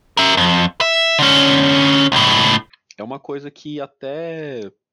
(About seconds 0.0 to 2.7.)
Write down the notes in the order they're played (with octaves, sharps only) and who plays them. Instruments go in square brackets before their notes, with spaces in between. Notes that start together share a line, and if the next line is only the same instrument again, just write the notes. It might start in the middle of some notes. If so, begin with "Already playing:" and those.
[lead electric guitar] A#4 E5
F2
E5
D3 C#4
C#2 A2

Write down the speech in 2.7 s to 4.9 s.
é uma coisa que até.